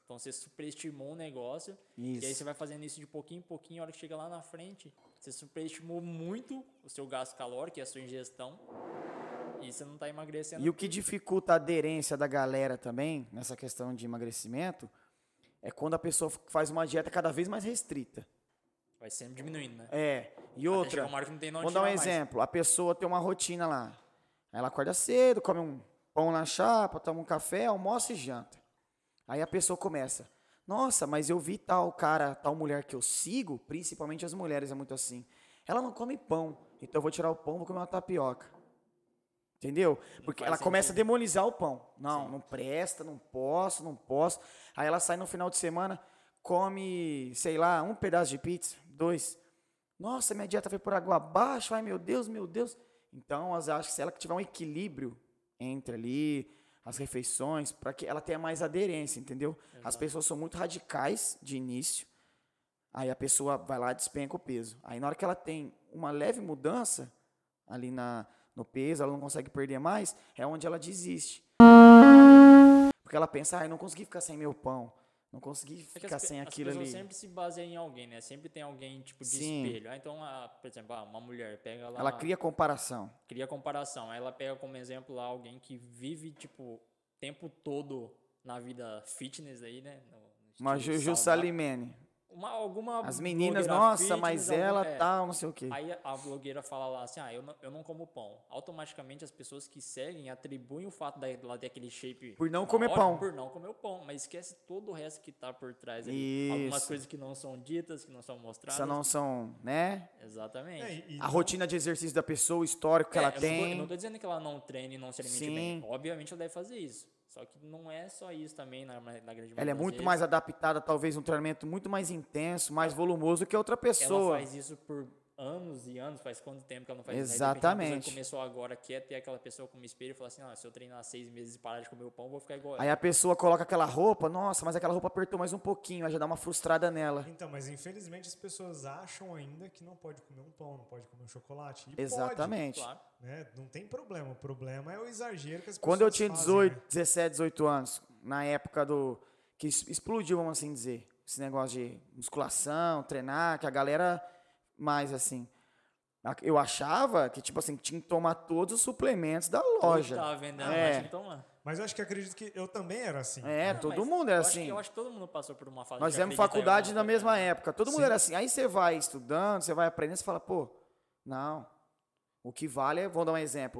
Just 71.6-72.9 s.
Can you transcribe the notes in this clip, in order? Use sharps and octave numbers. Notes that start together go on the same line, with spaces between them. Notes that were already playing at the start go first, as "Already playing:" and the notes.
Already playing: A#3
C#4